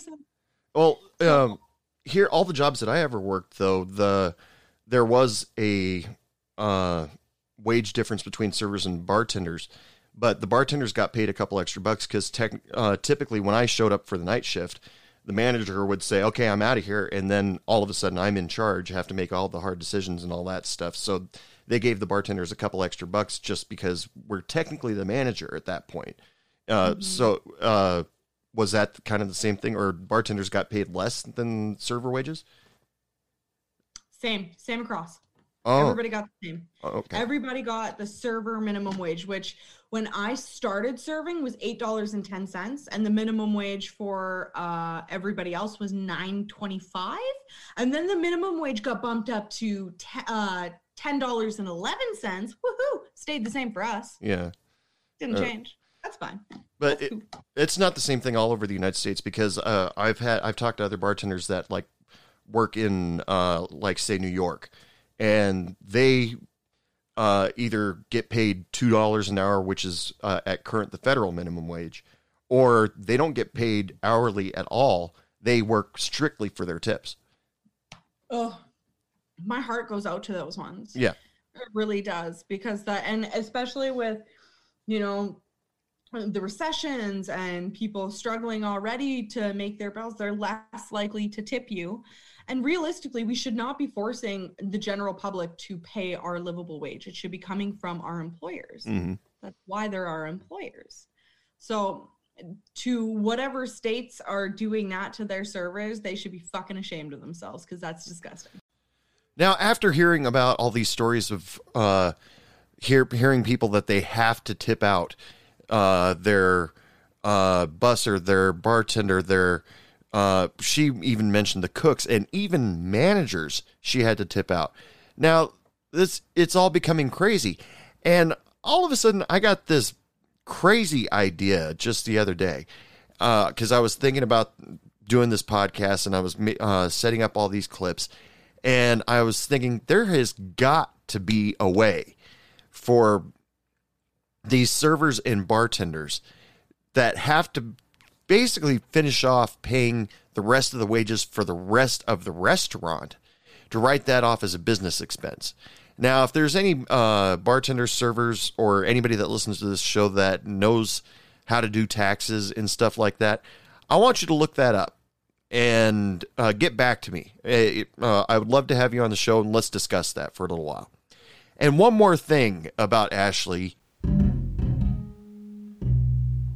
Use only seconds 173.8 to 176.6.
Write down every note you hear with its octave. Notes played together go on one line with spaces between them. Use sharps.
D3 G3
F1 A#3
D#1 C3
G#3
B1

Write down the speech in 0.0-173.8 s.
sense. Well, um, here, all the jobs that I ever worked, though, the there was a uh, wage difference between servers and bartenders, but the bartenders got paid a couple extra bucks because tech, uh, typically when I showed up for the night shift, the manager would say, "Okay, I'm out of here," and then all of a sudden I'm in charge, have to make all the hard decisions and all that stuff. So they gave the bartenders a couple extra bucks just because we're technically the manager at that point. Uh, So uh, was that kind of the same thing, or bartenders got paid less than server wages? Same, same across. Oh, Everybody got the same. okay. Everybody got the server minimum wage, which when I started serving was eight dollars and ten cents, and the minimum wage for uh, everybody else was nine twenty five, and then the minimum wage got bumped up to te- uh, ten dollars and eleven cents. Woohoo! Stayed the same for us. yeah, Didn't Uh, change. That's fine. but That's it, it's not the same thing all over the United States because uh, I've had I've talked to other bartenders that like work in uh, like say New York, and they uh, either get paid two dollars an hour, which is uh, at current the federal minimum wage, or they don't get paid hourly at all. They work strictly for their tips. Oh, my heart goes out to those ones. Yeah. It really does because that, and especially with, you know, the recessions and people struggling already to make their bills, they're less likely to tip you. And realistically, we should not be forcing the general public to pay our livable wage. It should be coming from our employers. hmm That's why there are employers. So, to whatever states are doing that to their servers, they should be fucking ashamed of themselves because that's disgusting. Now, after hearing about all these stories of uh, hear, hearing people that they have to tip out uh, their uh, busser, their bartender, their uh, she even mentioned the cooks and even managers she had to tip out. Now, this it's all becoming crazy, and all of a sudden I got this crazy idea just the other day because I was thinking about doing this podcast and I was uh, setting up all these clips, and I was thinking there has got to be a way for these servers and bartenders that have to basically finish off paying the rest of the wages for the rest of the restaurant to write that off as a business expense. Now, if there's any uh, bartenders, servers, or anybody that listens to this show that knows how to do taxes and stuff like that, I want you to look that up and uh, get back to me. Eh, Uh, I would love to have you on the show and let's discuss that for a little while. And one more thing about Ashley,